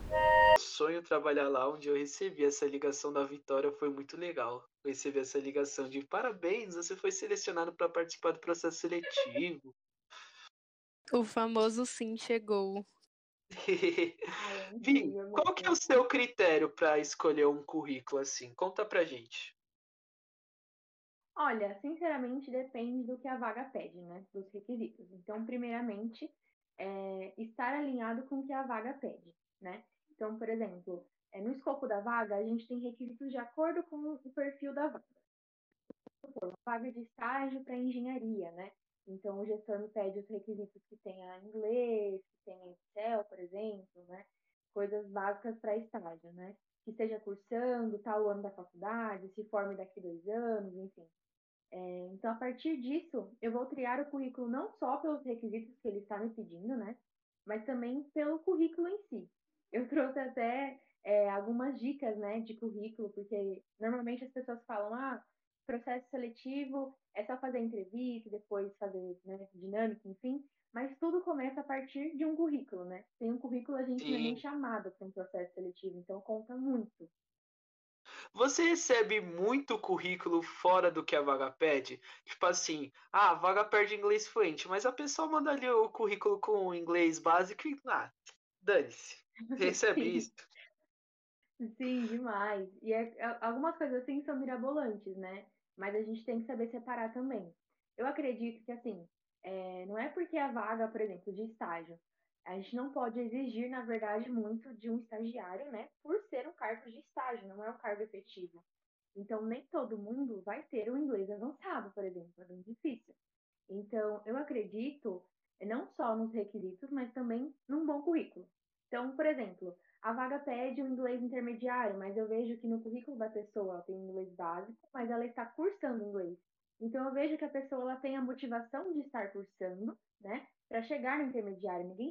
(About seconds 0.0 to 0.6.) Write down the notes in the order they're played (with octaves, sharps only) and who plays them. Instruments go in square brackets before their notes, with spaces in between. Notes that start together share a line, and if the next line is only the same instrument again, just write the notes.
[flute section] C5 D#5 A#5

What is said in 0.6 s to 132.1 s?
sonho trabalhar lá, onde eu recebi essa ligação da Vitória, foi muito legal receber essa ligação de parabéns, você foi selecionado para participar do processo seletivo. O famoso sim chegou. Vi, qual que é o seu critério para escolher um currículo assim? Conta pra gente. Olha, sinceramente depende do que a vaga pede, né? Dos requisitos. Então, primeiramente, é estar alinhado com o que a vaga pede, né? Então, por exemplo, é, no escopo da vaga, a gente tem requisitos de acordo com o perfil da vaga. Uma vaga de estágio para engenharia, né? Então, o gestor me pede os requisitos que tenha inglês, que tenha Excel, por exemplo, né? Coisas básicas para estágio, né? Que esteja cursando tal ano da faculdade, se forme daqui dois anos, enfim. É, então, a partir disso, eu vou triar o currículo não só pelos requisitos que ele está me pedindo, né? Mas também pelo currículo em si. Eu trouxe até é, algumas dicas, né, de currículo, porque normalmente as pessoas falam, ah, processo seletivo é só fazer entrevista, depois fazer né, dinâmica, enfim. Mas tudo começa a partir de um currículo, né? Sem um currículo a gente Sim. não é nem chamado para um processo seletivo, então conta muito. Você recebe muito currículo fora do que a vaga pede? Tipo assim, ah, a vaga pede inglês fluente, mas a pessoa manda ali o currículo com inglês básico e, ah, dane-se. Recebe isso. Sim, demais. E é, é, algumas coisas assim são mirabolantes, né? Mas a gente tem que saber separar também. Eu acredito que, assim, é, não é porque a vaga, por exemplo, de estágio, a gente não pode exigir, na verdade, muito de um estagiário, né? Por ser um cargo de estágio, não é um cargo efetivo. Então, nem todo mundo vai ter o inglês avançado, por exemplo, é bem difícil. Então, eu acredito não só nos requisitos, mas também num bom currículo. Então, por exemplo, a vaga pede um inglês intermediário, mas eu vejo que no currículo da pessoa tem inglês básico, mas ela está cursando inglês. Então eu vejo que a pessoa ela tem a motivação de estar cursando, né, para chegar no intermediário. Ninguém